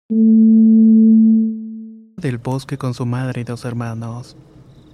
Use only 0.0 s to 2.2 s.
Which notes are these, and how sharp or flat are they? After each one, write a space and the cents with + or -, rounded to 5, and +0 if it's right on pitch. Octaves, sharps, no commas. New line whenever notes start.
A3 +15